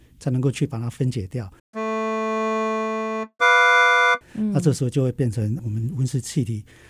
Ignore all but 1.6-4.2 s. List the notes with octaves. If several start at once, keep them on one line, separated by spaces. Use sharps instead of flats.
A3
B4 F5 D6